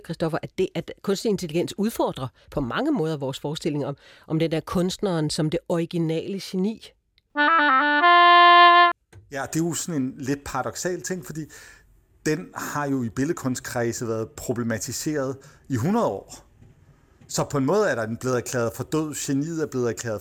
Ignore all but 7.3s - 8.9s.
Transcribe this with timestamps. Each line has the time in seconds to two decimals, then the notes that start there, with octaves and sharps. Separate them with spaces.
7.37 D4
7.48 E4
7.59 D4
7.70 C4
7.81 D4
8.02 F4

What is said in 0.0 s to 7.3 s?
Christoffer, at, det, at kunstig intelligens udfordrer på mange måder vores forestilling om, om den der kunstneren som det originale geni.